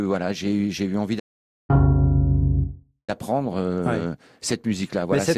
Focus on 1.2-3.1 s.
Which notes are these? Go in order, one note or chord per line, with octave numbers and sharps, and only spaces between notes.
F1 B1 C#3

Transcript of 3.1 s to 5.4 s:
d'apprendre euh, cette musique là. Voilà, c'est